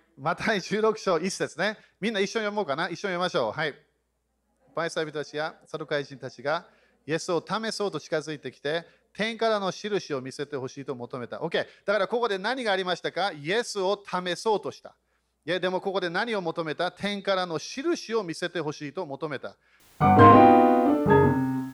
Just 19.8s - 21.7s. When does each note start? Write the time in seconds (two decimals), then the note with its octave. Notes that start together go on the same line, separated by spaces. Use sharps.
20.01 G1 F#5 D6
20.16 G#2 C3 A#4 F5 C6 G6
20.29 B3 C4 D#4 F4 F#4 G5
20.86 D4 A4
21.06 F#1 G#4 A5 G#6
21.23 C3